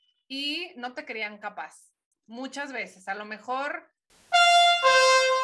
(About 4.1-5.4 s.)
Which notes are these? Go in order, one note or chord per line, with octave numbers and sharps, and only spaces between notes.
F5
C5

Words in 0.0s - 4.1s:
y no te querían capaz. Muchas veces. A lo mejor